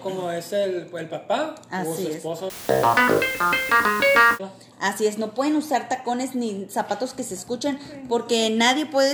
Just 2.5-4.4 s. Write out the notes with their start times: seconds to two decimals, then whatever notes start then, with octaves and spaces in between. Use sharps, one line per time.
2.69 C2
2.83 A#2
2.97 B3
3.09 G#1
3.22 C5
3.40 F3
3.53 C5
3.72 A#3
3.85 G#3
4.02 C#5
4.16 A#3